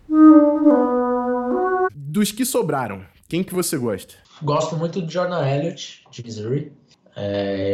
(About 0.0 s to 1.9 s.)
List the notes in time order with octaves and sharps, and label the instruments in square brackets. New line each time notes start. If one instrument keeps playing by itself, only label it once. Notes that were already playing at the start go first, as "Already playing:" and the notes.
[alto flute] D#4
D4
D#4
D4
B3
F#4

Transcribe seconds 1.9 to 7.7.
Dos que sobraram, quem que você gosta? Gosto muito do Jordan Elliott, de Missouri. É,